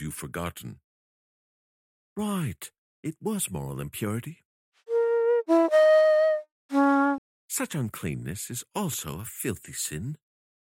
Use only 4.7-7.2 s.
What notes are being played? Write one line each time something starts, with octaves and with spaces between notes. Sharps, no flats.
A#4
E4
D#5
C#4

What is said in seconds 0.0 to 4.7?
you've forgotten. Right, it was moral impurity.